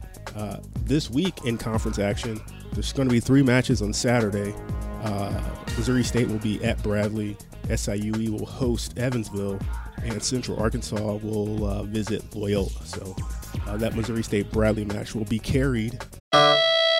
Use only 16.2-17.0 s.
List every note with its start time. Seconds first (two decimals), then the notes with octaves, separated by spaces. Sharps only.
16.33 D3 E5